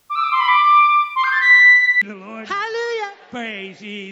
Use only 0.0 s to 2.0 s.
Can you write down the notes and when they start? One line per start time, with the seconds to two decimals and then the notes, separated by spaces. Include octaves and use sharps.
0.10 D6
0.15 E6
0.24 D6
0.32 C6
0.40 B5
0.48 D6
1.16 C6
1.24 G6
1.33 A6
1.41 B6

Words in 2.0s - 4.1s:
the Lord. Hallelujah, Praise ye